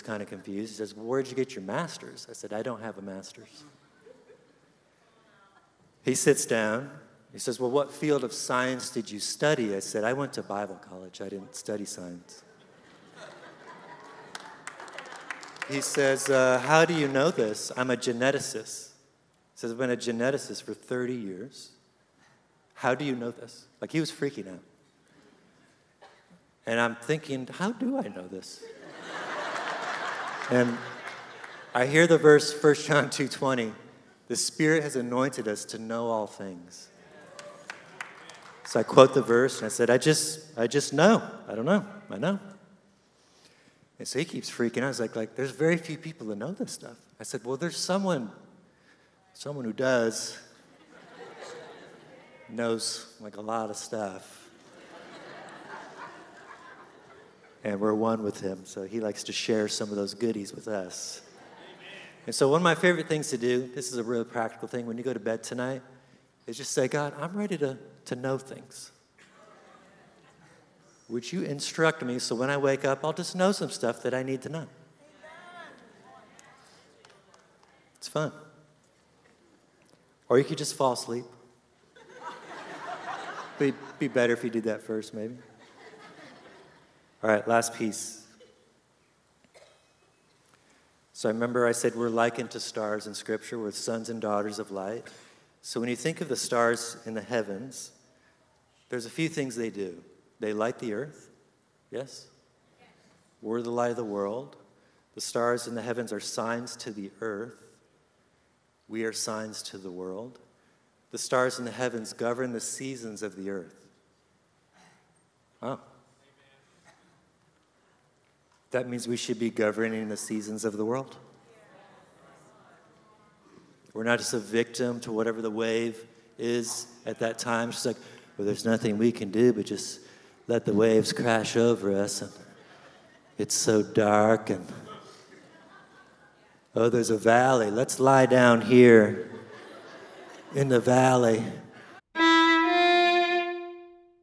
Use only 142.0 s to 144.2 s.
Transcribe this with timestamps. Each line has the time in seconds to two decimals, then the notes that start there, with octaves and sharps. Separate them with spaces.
142.17 E4
142.65 F4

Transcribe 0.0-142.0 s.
kind of confused. He says, well, Where'd you get your master's? I said, I don't have a master's. he sits down. He says, Well, what field of science did you study? I said, I went to Bible college. I didn't study science. He says, uh, How do you know this? I'm a geneticist. He says, I've been a geneticist for 30 years. How do you know this? Like he was freaking out. And I'm thinking, How do I know this? and I hear the verse 1 John 2:20. The Spirit has anointed us to know all things. So I quote the verse and I said, I just, I just know. I don't know. I know. And so he keeps freaking out. I was like, like, there's very few people that know this stuff. I said, well, there's someone, someone who does, knows like a lot of stuff. and we're one with him, so he likes to share some of those goodies with us. And so, one of my favorite things to do, this is a real practical thing, when you go to bed tonight, is just say, God, I'm ready to, to know things. Would you instruct me so when I wake up, I'll just know some stuff that I need to know? It's fun. Or you could just fall asleep. be, be better if you did that first, maybe. All right, last piece. So I remember I said we're likened to stars in Scripture, we're sons and daughters of light. So when you think of the stars in the heavens, there's a few things they do. They light the earth, yes? We're the light of the world. The stars in the heavens are signs to the earth. We are signs to the world. The stars in the heavens govern the seasons of the earth. Oh. That means we should be governing the seasons of the world. We're not just a victim to whatever the wave is at that time. She's like, well, there's nothing we can do but just let the waves crash over us. And it's so dark. And oh, there's a valley. Let's lie down here in the valley.